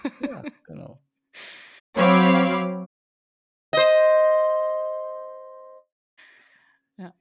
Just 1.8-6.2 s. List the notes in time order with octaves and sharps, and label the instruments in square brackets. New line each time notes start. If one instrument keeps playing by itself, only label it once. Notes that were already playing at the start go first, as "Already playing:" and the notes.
[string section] F#3 C4 C#5 F5 B5 D6
[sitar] C5 D#5